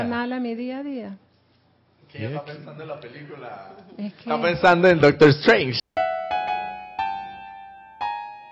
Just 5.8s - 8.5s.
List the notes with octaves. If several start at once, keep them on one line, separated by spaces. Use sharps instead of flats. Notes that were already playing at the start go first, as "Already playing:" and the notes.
E5 F#5
F#5 G#5
F#5 G#5
G5 A5
G#5 A#5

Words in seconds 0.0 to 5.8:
personal a mi día a día. está pensando en la película. Es que, Está pensando en Doctor Strange.